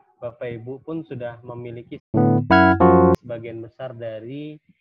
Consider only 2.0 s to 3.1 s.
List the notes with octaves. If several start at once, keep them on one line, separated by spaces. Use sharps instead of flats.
A2 D3 B3
F#2 E4 F#5 F6 G#6
F#2 F3 F4 F#4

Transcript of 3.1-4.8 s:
sebagian besar dari